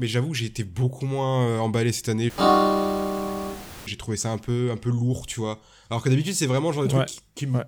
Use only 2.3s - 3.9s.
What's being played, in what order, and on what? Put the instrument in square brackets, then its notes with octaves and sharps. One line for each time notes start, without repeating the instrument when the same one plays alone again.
[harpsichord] G3 D#4 F4 F#4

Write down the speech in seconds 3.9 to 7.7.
J'ai trouvé ça un peu un peu lourd, tu vois. Alors que d'habitude, c'est vraiment genre de truc qui,